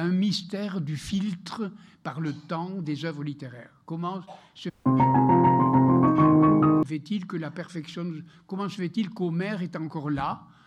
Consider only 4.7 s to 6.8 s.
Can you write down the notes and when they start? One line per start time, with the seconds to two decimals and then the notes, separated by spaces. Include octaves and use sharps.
4.86 C3 C6
4.99 C3 A#5
5.14 C3 G#5
5.29 F3 A#5
5.44 C3 A#5
5.59 C3 C6
5.73 C3 A#5
5.88 F3 C6
6.03 D#4 C#6
6.18 D#3 C#6
6.23 C6
6.32 D#3
6.42 G#3 C#6
6.62 D#3 D#6